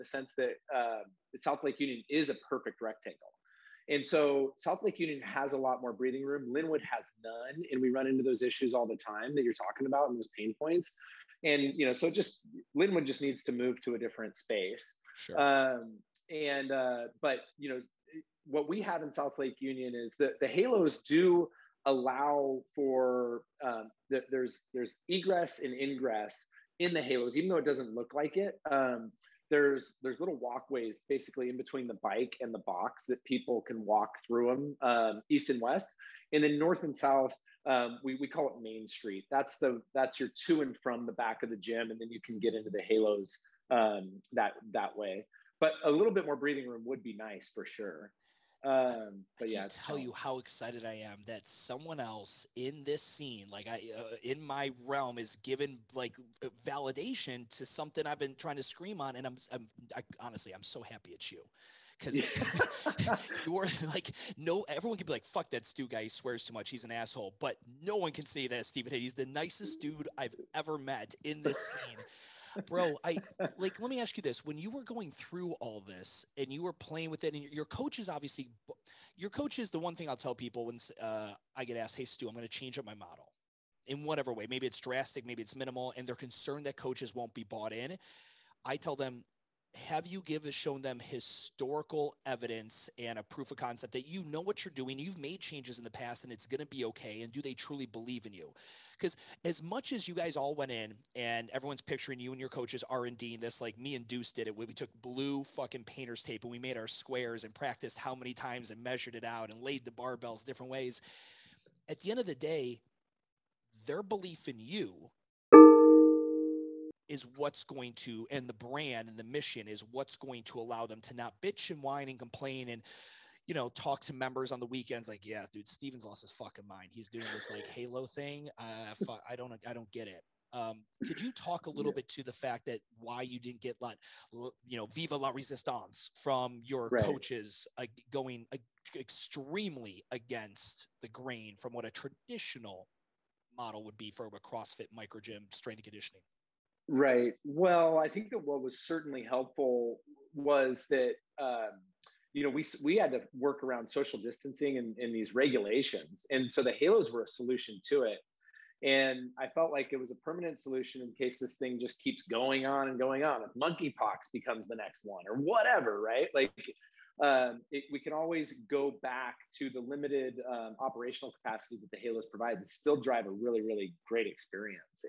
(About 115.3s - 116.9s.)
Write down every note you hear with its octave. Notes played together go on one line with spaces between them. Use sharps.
D#4 G#4 A#4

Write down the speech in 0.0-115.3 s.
the sense that uh, South Lake Union is a perfect rectangle. And so South Lake Union has a lot more breathing room. Lynnwood has none. And we run into those issues all the time that you're talking about and those pain points. And, you know, so just Lynnwood just needs to move to a different space. Sure. Um, and, uh, but, you know, what we have in South Lake Union is that the halos do allow for um, that there's there's egress and ingress in the halos, even though it doesn't look like it. Um, there's there's little walkways basically in between the bike and the box that people can walk through them um, east and west, and then north and south. Um, we, we call it Main Street. That's the that's your to and from the back of the gym, and then you can get into the halos um, that that way. But a little bit more breathing room would be nice for sure. Um, but I yeah, tell you how excited I am that someone else in this scene, like I, uh, in my realm, is given like uh, validation to something I've been trying to scream on, and I'm, I'm I, honestly, I'm so happy it's you, because you are like, no, everyone can be like, fuck that Stu guy, he swears too much, he's an asshole, but no one can say that Stephen He's the nicest dude I've ever met in this scene bro i like let me ask you this. When you were going through all this and you were playing with it and your coach is obviously your coach is the one thing i'll tell people when uh, i get asked hey stu i'm going to change up my model in whatever way. Maybe it's drastic maybe it's minimal and they're concerned that coaches won't be bought in. I tell them have you given uh, shown them historical evidence and a proof of concept that you know what you're doing you've made changes in the past and it's going to be okay and do they truly believe in you? Because as much as you guys all went in and everyone's picturing you and your coaches r&d this like me and deuce did it we took blue fucking painter's tape and we made our squares and practiced how many times and measured it out and laid the barbells different ways. At the end of the day their belief in you